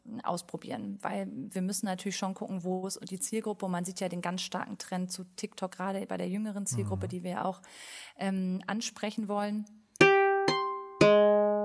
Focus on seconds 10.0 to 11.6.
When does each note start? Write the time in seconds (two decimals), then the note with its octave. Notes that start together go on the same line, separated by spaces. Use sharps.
10.01 G4
10.48 C6
11.01 G#3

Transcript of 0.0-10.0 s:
ausprobieren, weil wir müssen natürlich schon gucken, wo ist die Zielgruppe. Und man sieht ja den ganz starken Trend zu TikTok, gerade bei der jüngeren Zielgruppe, mhm. die wir auch ähm, ansprechen wollen.